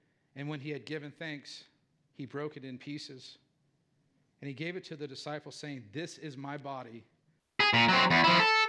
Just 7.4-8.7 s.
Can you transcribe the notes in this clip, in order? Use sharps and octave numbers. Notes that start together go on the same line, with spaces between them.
G#4
A#2
F#3 C4
E2
F3 E4
A4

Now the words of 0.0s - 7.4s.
and when he had given thanks, he broke it in pieces. And he gave it to the disciples, saying, This is my body